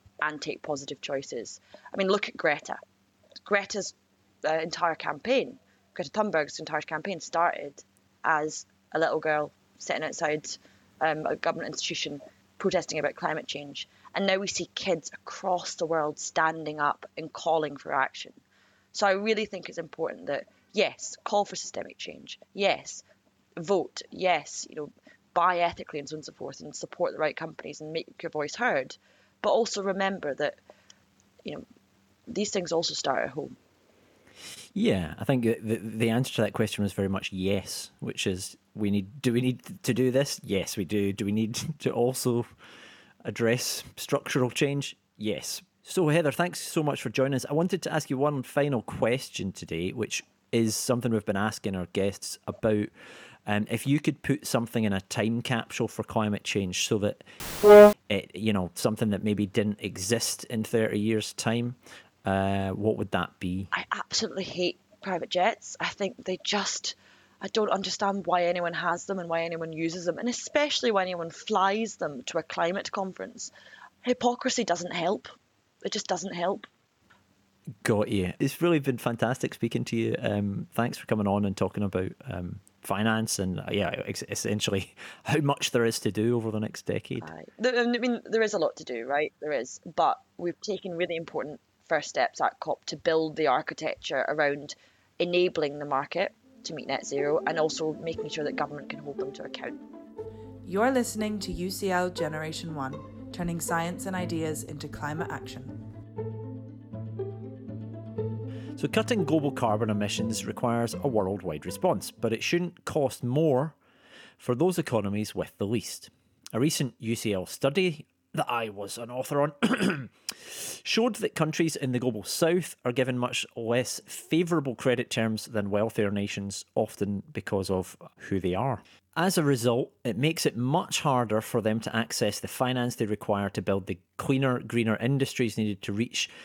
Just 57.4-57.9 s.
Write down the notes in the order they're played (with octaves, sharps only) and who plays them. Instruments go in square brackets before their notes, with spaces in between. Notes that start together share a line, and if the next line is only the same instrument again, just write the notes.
[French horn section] G#3